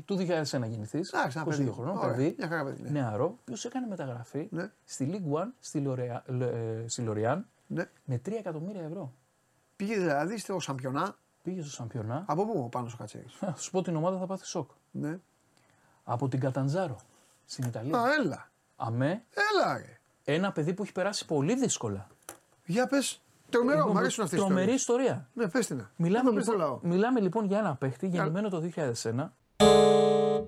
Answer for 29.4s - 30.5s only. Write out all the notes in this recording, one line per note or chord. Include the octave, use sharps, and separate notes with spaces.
D3 G#3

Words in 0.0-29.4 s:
Του 2001 γεννηθείς. Εντάξει, ένα 22 παιδί. χρονών, Ωραία, παιδί. μια χαρά παιδί, ναι. Νεαρό, ποιο έκανε μεταγραφή Ναι. στη League One στη, Λορεα, ε, στη Λοριάν Ναι. με 3 εκατομμύρια ευρώ. Πήγε δηλαδή στο Σαμπιονά. Πήγε στο Σαμπιονά. Από πού ο πάνω ο Κατσέρι. Θα σου πω την ομάδα θα πάθεις σοκ. Ναι. Από την Καταντζάρο. Στην Ιταλία. Α, έλα. Αμέ, Έλα, ρε. ένα παιδί που έχει περάσει πολύ δύσκολα. Για πες. Τρομερό, Λοιπόν, μου αρέσουν αυτέ οι Τρομερή ιστορίες. ιστορία. Ναι, πες την. Μιλάμε, Δεν το λοιπόν, λαό. μιλάμε λοιπόν για ένα παίχτη γεννημένο το 2001.